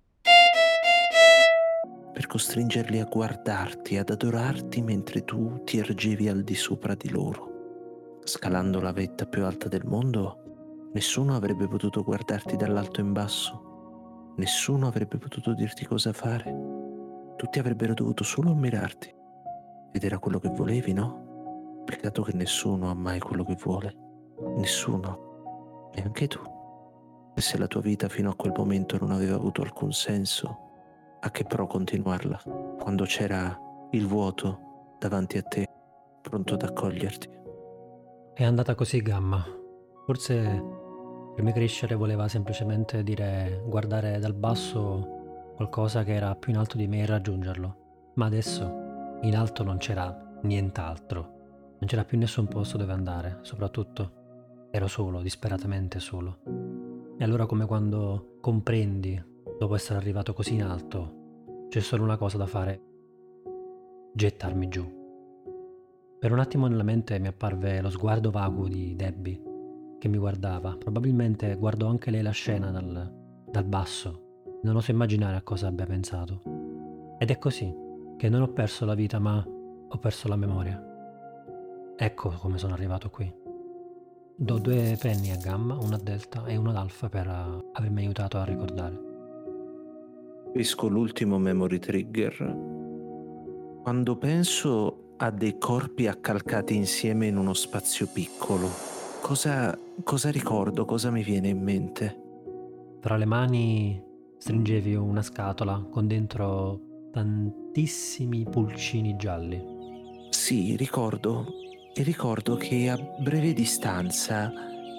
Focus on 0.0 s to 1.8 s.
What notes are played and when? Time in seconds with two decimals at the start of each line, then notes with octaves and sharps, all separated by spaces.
0.26 F5
0.55 E5
0.84 F5
1.12 E5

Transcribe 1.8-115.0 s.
per costringerli a guardarti, ad adorarti mentre tu ti ergevi al di sopra di loro. Scalando la vetta più alta del mondo, nessuno avrebbe potuto guardarti dall'alto in basso, nessuno avrebbe potuto dirti cosa fare. Tutti avrebbero dovuto solo ammirarti. Ed era quello che volevi, no? Peccato che nessuno ha mai quello che vuole. Nessuno. Neanche tu. E se la tua vita fino a quel momento non aveva avuto alcun senso, a che pro continuarla quando c'era il vuoto davanti a te, pronto ad accoglierti? È andata così, Gamma. Forse prima di crescere voleva semplicemente dire guardare dal basso qualcosa che era più in alto di me e raggiungerlo. Ma adesso in alto non c'era nient'altro. Non c'era più nessun posto dove andare, soprattutto ero solo, disperatamente solo. E allora come quando comprendi, dopo essere arrivato così in alto, c'è solo una cosa da fare, gettarmi giù. Per un attimo nella mente mi apparve lo sguardo vago di Debbie, che mi guardava. Probabilmente guardò anche lei la scena dal, dal basso non oso immaginare a cosa abbia pensato. Ed è così che non ho perso la vita, ma ho perso la memoria. Ecco come sono arrivato qui. Do due penny a gamma, una a delta e una ad alfa per uh, avermi aiutato a ricordare. Capisco l'ultimo memory trigger. Quando penso a dei corpi accalcati insieme in uno spazio piccolo, cosa, cosa ricordo, cosa mi viene in mente? Tra le mani Stringevi una scatola con dentro tantissimi pulcini gialli. Sì, ricordo. E ricordo che a breve distanza